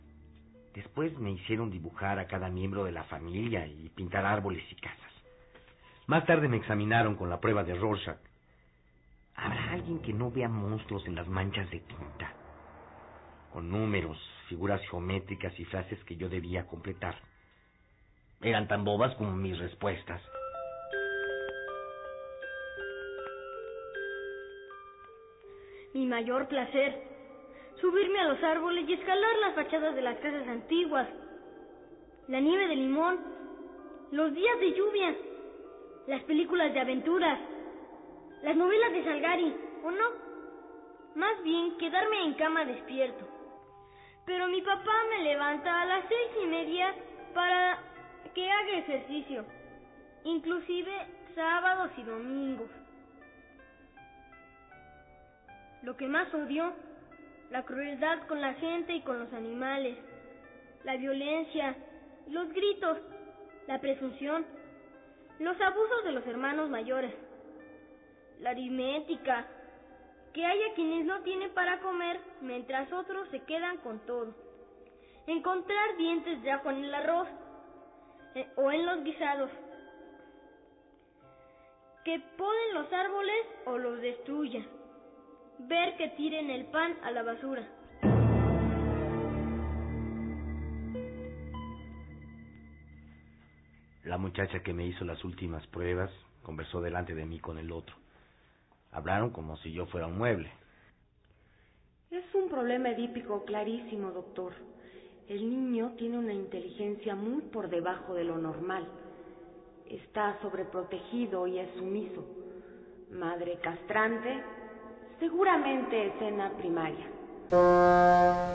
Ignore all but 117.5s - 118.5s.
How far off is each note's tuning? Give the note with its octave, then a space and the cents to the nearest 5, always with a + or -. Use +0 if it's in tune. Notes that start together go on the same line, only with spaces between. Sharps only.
F3 +25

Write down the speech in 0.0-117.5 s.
Después me hicieron dibujar a cada miembro de la familia y pintar árboles y casas. Más tarde me examinaron con la prueba de Rorschach. ¿Habrá alguien que no vea monstruos en las manchas de tinta? Con números, figuras geométricas y frases que yo debía completar. Eran tan bobas como mis respuestas. Mi mayor placer, subirme a los árboles y escalar las fachadas de las casas antiguas, la nieve de limón, los días de lluvia, las películas de aventuras, las novelas de Salgari, ¿o no? Más bien quedarme en cama despierto. Pero mi papá me levanta a las seis y media para que haga ejercicio, inclusive sábados y domingos. Lo que más odio, la crueldad con la gente y con los animales, la violencia, los gritos, la presunción, los abusos de los hermanos mayores, la aritmética, que haya quienes no tienen para comer mientras otros se quedan con todo, encontrar dientes de ajo en el arroz eh, o en los guisados, que poden los árboles o los destruyan, ver que tiren el pan a la basura. La muchacha que me hizo las últimas pruebas conversó delante de mí con el otro. Hablaron como si yo fuera un mueble. Es un problema edípico clarísimo, doctor. El niño tiene una inteligencia muy por debajo de lo normal. Está sobreprotegido y es sumiso. Madre castrante, seguramente escena primaria.